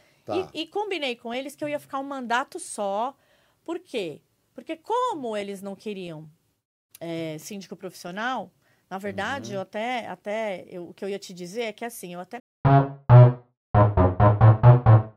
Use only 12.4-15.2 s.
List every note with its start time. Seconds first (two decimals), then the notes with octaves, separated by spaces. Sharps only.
12.65 C#3
13.09 B2
13.74 G#2
13.97 F#2
14.20 G#2
14.41 A2
14.63 B2
14.86 A2